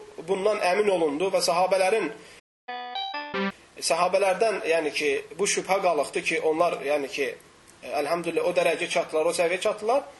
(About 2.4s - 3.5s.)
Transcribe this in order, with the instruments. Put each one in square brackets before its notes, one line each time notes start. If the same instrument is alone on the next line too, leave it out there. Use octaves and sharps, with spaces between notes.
[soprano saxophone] B3
G5
D4
[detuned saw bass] G3 [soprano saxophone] C4